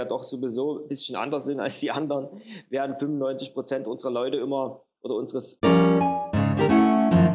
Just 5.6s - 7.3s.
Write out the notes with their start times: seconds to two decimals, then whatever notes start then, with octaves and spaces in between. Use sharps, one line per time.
5.63 F3 G3 C#4 A#4 D5
6.01 G#5
6.33 G#2 C#3
6.57 D3 G4 A#4
6.69 A3 C#4 E4 F#5
7.11 F#2 A2 D#3 F3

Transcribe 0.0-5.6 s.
doch sowieso ein bisschen anders sind als die anderen, werden 95 Prozent unserer Leute immer oder unseres